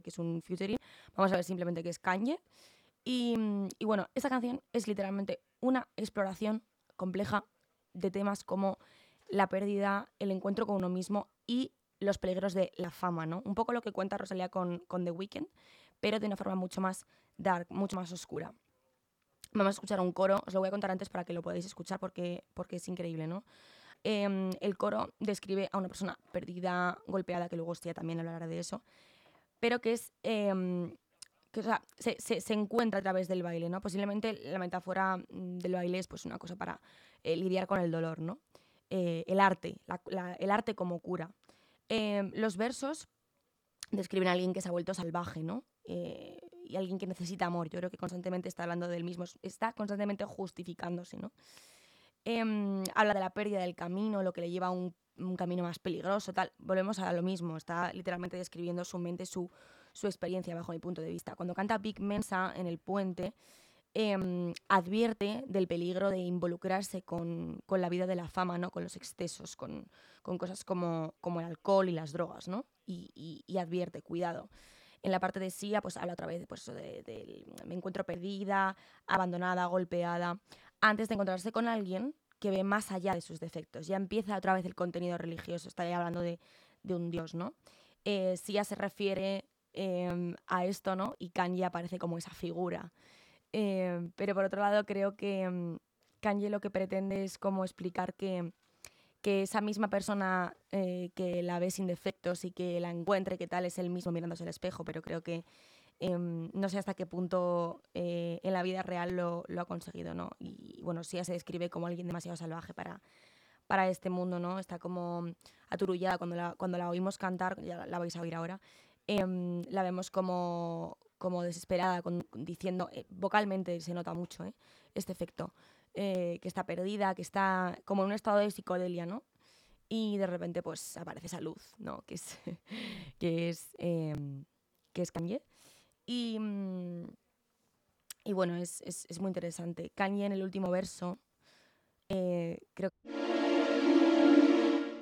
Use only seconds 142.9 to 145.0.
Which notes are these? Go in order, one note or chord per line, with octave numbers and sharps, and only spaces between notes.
A#3 C#4 D4 E4 F4 A#4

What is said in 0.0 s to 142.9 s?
que es un featuring, vamos a ver simplemente que es Kanye. Y, bueno, esta canción es literalmente una exploración compleja de temas como la pérdida, el encuentro con uno mismo y los peligros de la fama, ¿no? Un poco lo que cuenta Rosalía con, con The Weeknd, pero de una forma mucho más dark, mucho más oscura. Vamos a escuchar un coro, os lo voy a contar antes para que lo podáis escuchar porque, porque es increíble, ¿no? Em, el coro describe a una persona perdida, golpeada, que luego hostia también hablará de eso, pero que es... Em, que, sea, se, se, encuentra a través del baile, ¿no? Posiblemente la metáfora mm, del baile es pues una cosa para eh, lidiar con el dolor, ¿no? Eh, el arte, el arte como cura. Em, los versos describen a alguien que se ha vuelto salvaje, ¿no? Eh, y alguien que necesita amor. Yo creo que constantemente está hablando del mismo, está constantemente justificándose, ¿no? Em, habla de la pérdida del camino, lo que le lleva a un, camino más peligroso, tal. Volvemos a lo mismo, está literalmente describiendo su mente, su, su experiencia bajo mi punto de vista. Cuando canta Big Mensa en el puente, em, advierte del peligro de involucrarse con, con, la vida de la fama, ¿no? con los excesos, con, con cosas como, como, el alcohol y las drogas, ¿no? y, y, advierte, cuidado. En la parte de Sia, pues habla otra vez pues, de, me encuentro perdida, abandonada, golpeada, antes de encontrarse con alguien que ve más allá de sus defectos. Ya empieza otra vez el contenido religioso, está hablando de, un dios, ¿no? Eh, Sia se refiere em, a esto, ¿no? Y Kanye aparece como esa figura. Em, pero por otro lado, creo que, em, Kanye lo que pretende es como explicar que, que esa misma persona eh, que la ve sin defectos y que la encuentre, que tal, es el mismo mirándose al espejo, pero creo que em, no sé hasta qué punto eh, en la vida real lo, ha conseguido, ¿no? Y bueno, sí ya se describe como alguien demasiado salvaje para, para este mundo, ¿no? Está como aturullada cuando la, cuando la oímos cantar, ya la vais a oír ahora, em, la vemos como, como desesperada, diciendo, eh, vocalmente se nota mucho ¿eh? este efecto, eh, que está perdida, que está como en un estado de psicodelia, ¿no? Y de repente pues aparece esa luz, ¿no? Que es, que es, em, que es Kanye. Y, y bueno, es, es, es, muy interesante. Kanye en el último verso, creo